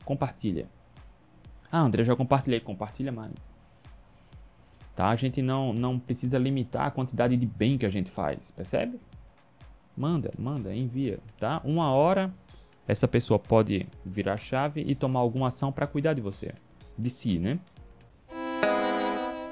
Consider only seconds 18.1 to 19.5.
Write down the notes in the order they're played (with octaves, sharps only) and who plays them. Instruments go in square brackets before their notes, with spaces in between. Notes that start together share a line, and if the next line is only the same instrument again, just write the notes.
[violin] C4 E4
[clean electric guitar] G#3 [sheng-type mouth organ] B3 [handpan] D#5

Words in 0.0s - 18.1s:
compartilha. Ah, André, já compartilhei, compartilha mais. Tá? A gente não, não precisa limitar a quantidade de bem que a gente faz, percebe? Manda, manda, envia, tá? Uma hora essa pessoa pode virar chave e tomar alguma ação para cuidar de você, de si, né?